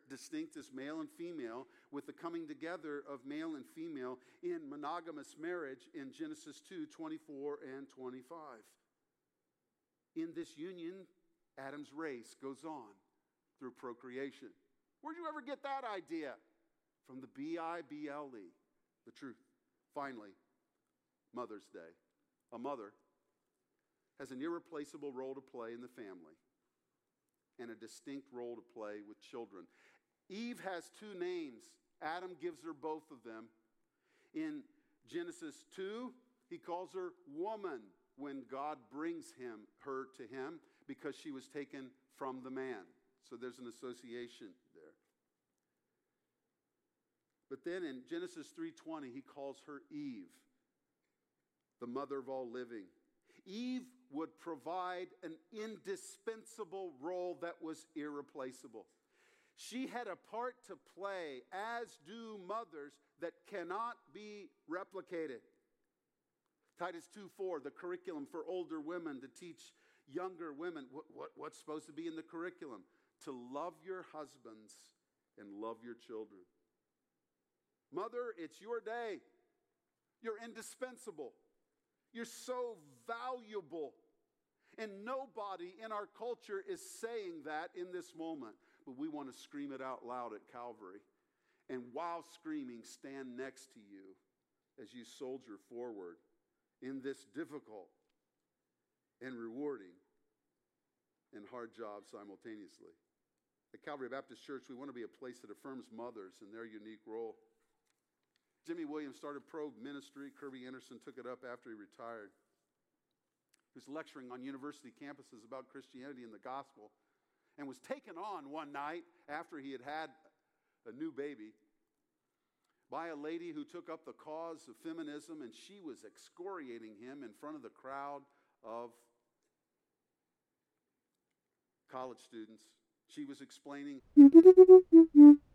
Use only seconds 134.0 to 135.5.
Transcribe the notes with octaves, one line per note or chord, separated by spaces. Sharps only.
D4
C#4
E4
F#4
F#4
F#4
E4
D4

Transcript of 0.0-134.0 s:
distinct as male and female, with the coming together of male and female in monogamous marriage in Genesis 2:24 and 25. In this union, Adam's race goes on through procreation. Where'd you ever get that idea? From the B I B L E, the truth. Finally, Mother's Day. A mother has an irreplaceable role to play in the family and a distinct role to play with children. Eve has two names. Adam gives her both of them. In Genesis 2, he calls her woman when God brings him her to him because she was taken from the man. So there's an association. But then in Genesis 3:20 he calls her Eve, the mother of all living. Eve would provide an indispensable role that was irreplaceable. She had a part to play, as do mothers, that cannot be replicated. Titus 2:4, the curriculum for older women to teach younger women. What, what, what's supposed to be in the curriculum? To love your husbands and love your children. Mother, it's your day. You're indispensable. You're so valuable. And nobody in our culture is saying that in this moment. But we want to scream it out loud at Calvary. And while screaming, stand next to you as you soldier forward in this difficult and rewarding and hard job simultaneously. At Calvary Baptist Church, we want to be a place that affirms mothers and their unique role. Jimmy Williams started Probe Ministry. Kerby Anderson took it up after he retired. He was lecturing on university campuses about Christianity and the gospel and was taken on one night after he had had a new baby by a lady who took up the cause of feminism and she was excoriating him in front of the crowd of college students. She was explaining